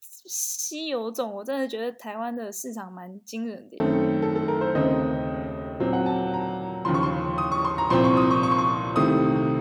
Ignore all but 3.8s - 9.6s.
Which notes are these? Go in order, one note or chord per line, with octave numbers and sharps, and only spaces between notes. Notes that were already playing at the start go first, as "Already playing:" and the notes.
Already playing: F#2 D#3 A3 C4 A4
A4
A4
A#4
C5
D#2 C#3 A3 C4 D#5
A#2 F#3 C4
F#5
A5
A#5
D#2 C#3 F3 C6
C#6
C6
D#6
C#6
C6
A#5
C2 A#2 F3 C4 C6
C#6
D#6
C#6
C#6
C6
C#6
C2 C3 D#3 A3 C4 D#6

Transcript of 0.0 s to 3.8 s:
稀有种，我真的觉得台湾的市场蛮惊人的。